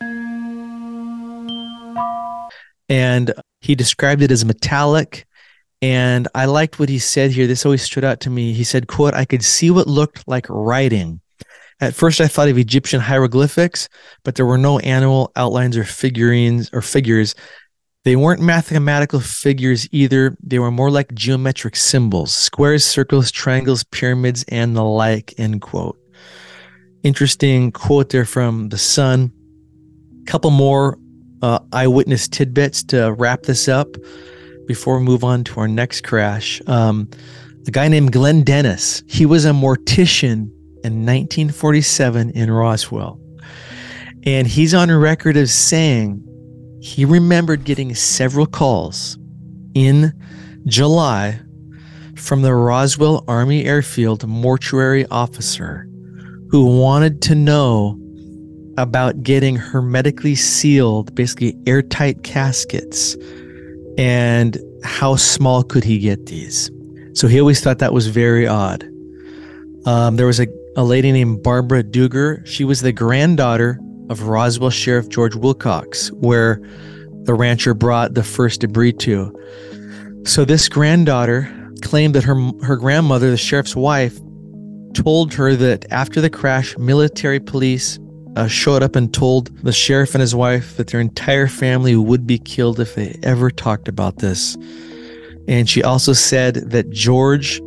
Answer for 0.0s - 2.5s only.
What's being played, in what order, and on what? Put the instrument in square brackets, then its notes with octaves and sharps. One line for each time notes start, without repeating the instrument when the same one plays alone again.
[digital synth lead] A#3 [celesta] G#6
[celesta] G7
F5 B5 D6